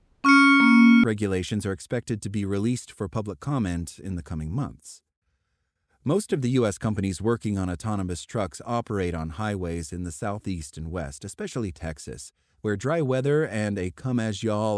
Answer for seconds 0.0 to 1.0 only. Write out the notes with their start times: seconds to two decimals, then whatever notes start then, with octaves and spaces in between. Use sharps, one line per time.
0.24 C#4 C#6 F6 C#7
0.60 A#3